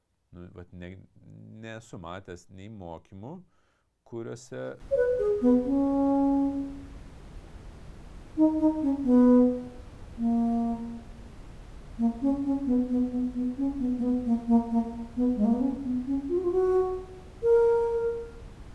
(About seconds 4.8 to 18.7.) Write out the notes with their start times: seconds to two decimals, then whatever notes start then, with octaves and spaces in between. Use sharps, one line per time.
4.91 C#5
4.96 B4
5.19 G#4
5.42 B3
5.65 C#4
8.37 D#4
8.59 D#4
8.82 C#4
9.04 B3
10.18 A#3
11.98 A#3
12.22 C#4
12.45 C#4
12.66 B3
12.89 B3
13.12 B3
13.35 B3
13.57 C#4
13.79 B3
13.99 A#3
14.02 B3
14.25 A#3
14.48 A#3
14.71 A#3
15.16 B3
15.36 G#3
15.44 A#3
15.53 B3
15.61 C#4
15.84 B3
16.07 C#4
16.29 F4
16.37 F#4
16.44 F4
16.52 F#4
17.43 A#4